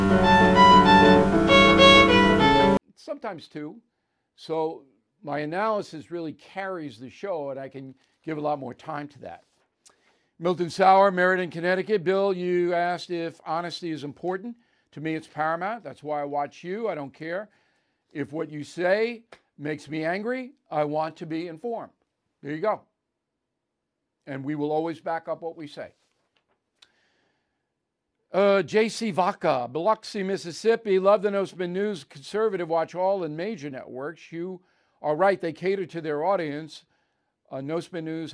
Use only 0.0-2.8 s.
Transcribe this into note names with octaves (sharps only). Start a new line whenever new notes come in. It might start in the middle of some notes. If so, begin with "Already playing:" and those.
Already playing: G2
D3 F#3 A3
G2 A5
D3 F#3 A3
G2 B5
D3 F#3 A3
G2 A5
D3 F#3 A3
G2
E3 A3
G2 C#5
E3 A3
G2 C#5
E3 A3
G2 B4
E3 A3
C#3 A4
G3 C#4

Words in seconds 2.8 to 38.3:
sometimes two. So my analysis really carries the show, and I can give a lot more time to that. Milton Sauer, Meriden, Connecticut. Bill, you asked if honesty is important. To me, it's paramount. That's why I watch you. I don't care if what you say makes me angry. I want to be informed. There you go. And we will always back up what we say. Uh, J.C. Vaca, Biloxi, Mississippi. Love the No Spin News. Conservative watch all and major networks. You are right. They cater to their audience. Uh, no Spin News,